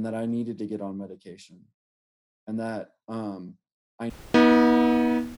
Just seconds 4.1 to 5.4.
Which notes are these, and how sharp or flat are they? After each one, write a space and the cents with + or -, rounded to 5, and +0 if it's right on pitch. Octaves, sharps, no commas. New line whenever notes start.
B3 -30 D#4 +35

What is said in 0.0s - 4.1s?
that I needed to get on medication and that um, I